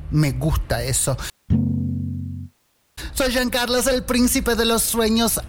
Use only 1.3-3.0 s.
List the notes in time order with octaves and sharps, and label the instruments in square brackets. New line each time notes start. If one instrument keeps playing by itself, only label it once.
[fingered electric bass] F#2 C#3 A3 B3